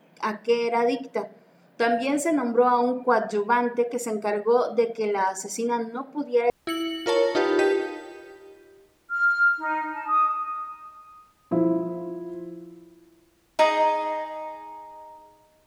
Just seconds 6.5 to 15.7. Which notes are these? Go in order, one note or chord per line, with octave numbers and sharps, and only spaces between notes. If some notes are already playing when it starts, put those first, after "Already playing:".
E4 C#7 F#7
F4 A#4 C#5 A5
D#4 F4 G4 B4
G4 D#5 B6
F6
D#4
A5
D#6
F3 E4 F4
D#4 G#4 D#5 A#5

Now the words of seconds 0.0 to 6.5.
a qué era adicta. También se nombró a un coadyuvante que se encargó de que la asesina no pudiera